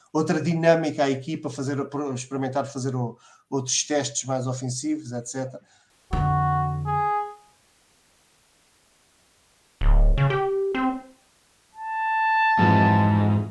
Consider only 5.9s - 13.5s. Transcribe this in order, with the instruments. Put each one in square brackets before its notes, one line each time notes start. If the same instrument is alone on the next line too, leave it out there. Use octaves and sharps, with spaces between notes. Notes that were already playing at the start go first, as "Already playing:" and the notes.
[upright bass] F2 D3 [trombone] F#4
[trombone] G#4
[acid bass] D1
C#3
G4
C4
[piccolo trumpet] A5
[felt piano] F2 E3 F#3 [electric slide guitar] G#2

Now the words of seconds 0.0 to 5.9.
outra dinâmica à equipa, fazer, experimentar fazer o, outros testes mais ofensivos, etc.